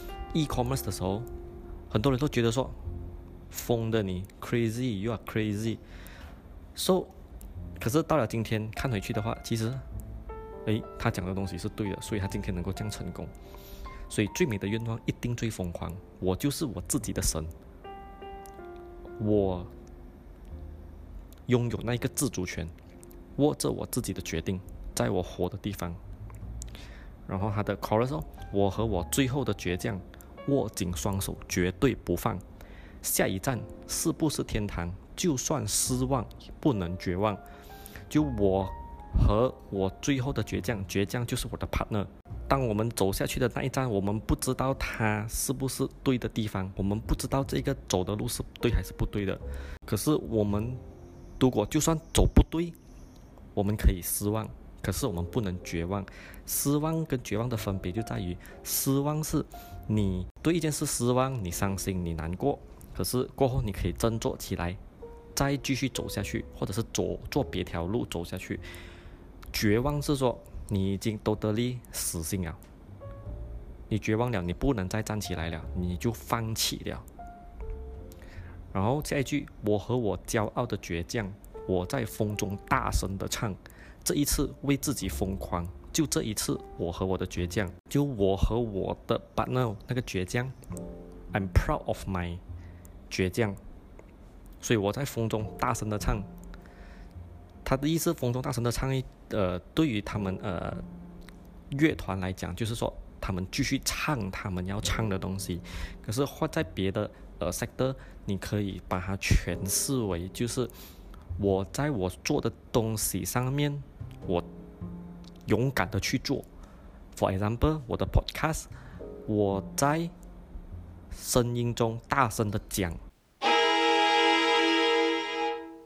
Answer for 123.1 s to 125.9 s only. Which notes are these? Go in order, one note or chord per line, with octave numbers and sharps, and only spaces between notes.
E4 G#4 A#4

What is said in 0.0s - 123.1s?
e-commerce 的时候，很多人都觉得说 疯的你 crazy，you are crazy，so。可是到了今天看回去的话，其实，诶，他讲的东西是对的，所以他今天能够这样成功。所以最美的愿望一定最疯狂。我就是我自己的神，我拥有那一个自主权，握着我自己的决定，在我活的地方。然后他的 chorus，我和我最后的倔强，握紧双手，绝对不放。下一站是不是天堂？就算失望，不能绝望。就我 和我最后的倔强，倔强就是我的 partner。当我们走下去的那一站，我们不知道它是不是对的地方，我们不知道这个走的路是对还是不对的。可是我们如果就算走不对，我们可以失望，可是我们不能绝望。失望跟绝望的分别就在于，失望是你对一件事失望，你伤心，你难过，可是过后你可以振作起来。再继续走下去，或者是走做别条路走下去。绝望是说你已经都得力死心了，你绝望了，你不能再站起来了，你就放弃了。然后下一句，我和我骄傲的倔强，我在风中大声的唱，这一次为自己疯狂，就这一次，我和我的倔强，就我和我的 partner 那个倔强，I'm proud of my 倔强。所以我在风中大声的唱，他的意思，风中大声的唱，呃，对于他们呃乐团来讲，就是说他们继续唱他们要唱的东西。可是换在别的呃 sector，你可以把它诠释为就是我在我做的东西上面，我勇敢的去做。For example，我的 podcast，我在声音中大声的讲